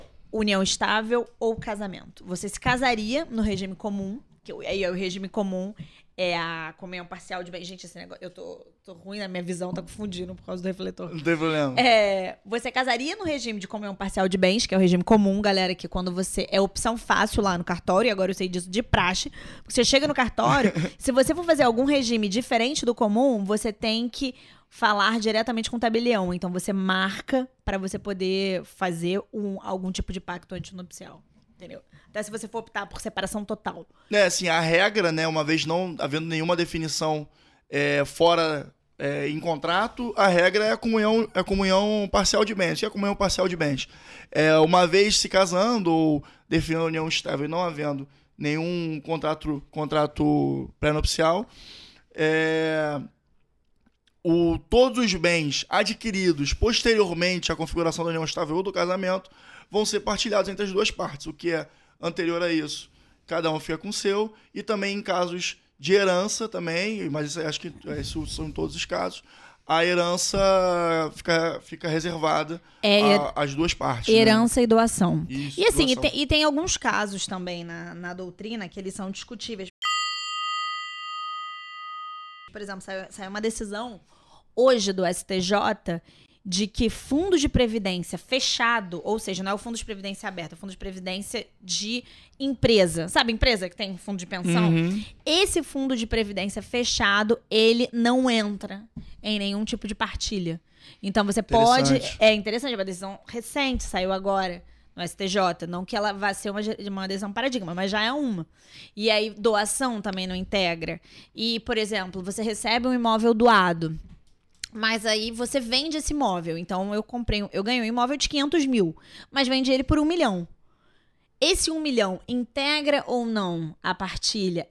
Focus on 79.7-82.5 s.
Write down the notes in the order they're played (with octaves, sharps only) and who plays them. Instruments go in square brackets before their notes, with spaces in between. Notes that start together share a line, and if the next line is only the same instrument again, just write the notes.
[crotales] D#6 B6 G7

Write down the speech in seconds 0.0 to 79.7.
união estável ou casamento? Você se casaria no regime comum, que aí é o regime comum é a comunhão parcial de bem. Gente, esse negócio. Eu tô, tô ruim na minha visão, tá confundindo por causa do refletor. Não tem problema. É, você casaria no regime de comunhão parcial de bens, que é o regime comum, galera, que quando você. É opção fácil lá no cartório, e agora eu sei disso de praxe. Porque você chega no cartório, se você for fazer algum regime diferente do comum, você tem que falar diretamente com o tabelião. Então você marca para você poder fazer um, algum tipo de pacto antinupcial entendeu? Até se você for optar por separação total. É, assim, a regra, né, uma vez não havendo nenhuma definição é, fora é, em contrato, a regra é a comunhão, é a comunhão parcial de bens. O que é a comunhão parcial de bens? É, uma vez se casando ou definindo a união estável e não havendo nenhum contrato, contrato pré-nupcial, é, o, todos os bens adquiridos posteriormente à configuração da união estável ou do casamento vão ser partilhados entre as duas partes, o que é anterior a isso. Cada um fica com o seu, e também em casos de herança também, mas acho que é, isso são todos os casos, a herança fica, fica reservada é, às duas partes. Né? Herança né? e doação. Isso, e assim, doação. E, tem, e, tem, alguns casos também na, na doutrina que eles são discutíveis.